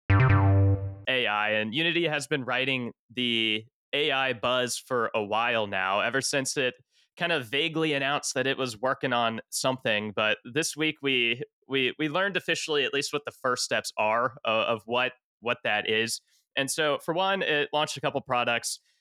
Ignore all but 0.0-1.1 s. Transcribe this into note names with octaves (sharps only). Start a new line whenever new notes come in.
G2
C3
G2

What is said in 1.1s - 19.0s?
AI. And Unity has been writing the AI buzz for a while now, ever since it kind of vaguely announced that it was working on something. But this week we we we learned officially at least what the first steps are of, of what what that is. And so for one, it launched a couple products.